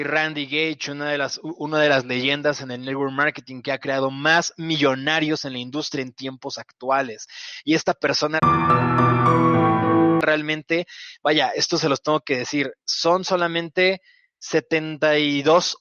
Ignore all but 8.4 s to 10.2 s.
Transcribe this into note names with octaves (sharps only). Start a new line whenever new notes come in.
E2 D6
B2 E6
B2 D6
E3 C#6
A2
E3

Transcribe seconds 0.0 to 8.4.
Randy Gage, una de las, una de las leyendas en el network marketing que ha creado más millonarios en la industria en tiempos actuales. Y esta persona